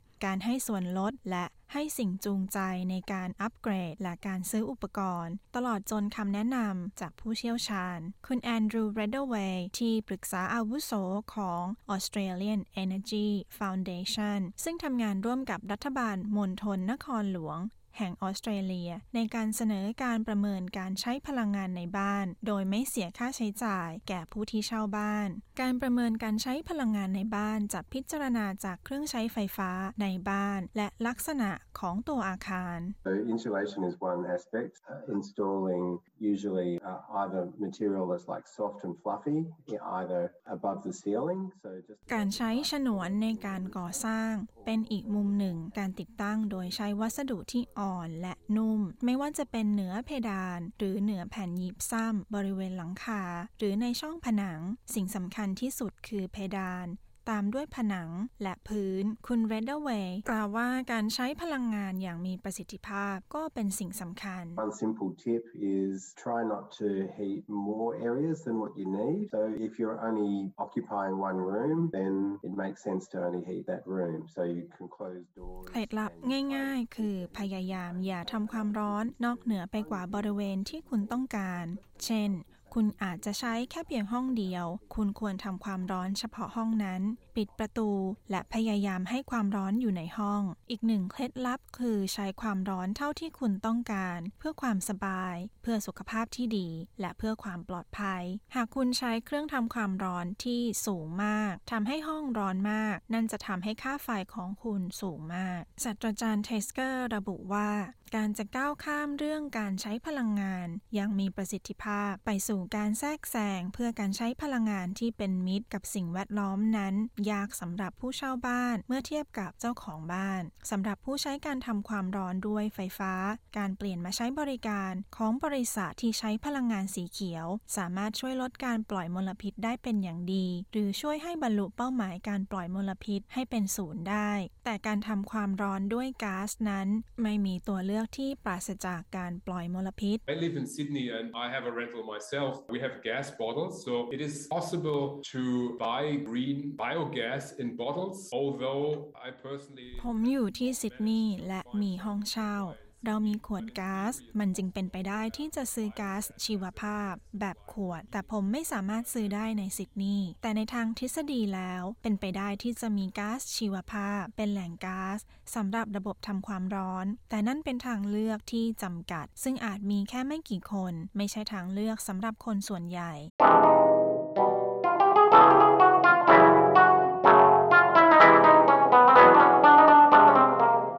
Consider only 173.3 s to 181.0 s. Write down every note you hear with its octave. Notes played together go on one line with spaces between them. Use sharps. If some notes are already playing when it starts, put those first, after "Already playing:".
F2 C3 E3 G#3 D4
D#4
B2 G3
F4
G4
G#4
E2 C#3 E3 A3 A4
G#4
G4
G#4
F#4
F4
F#2 C#3 E3 G3 E4
F#4
F#2 C#3 F#3 A3
F4
E4
D#4
C3 E3 G#3 E4
D#4
C#4
B3
C4
E2 B2 F#3 B3
D4
C#4
D4
D#4
D4
C3 F3 G#3 D4
C#4
C4
A#3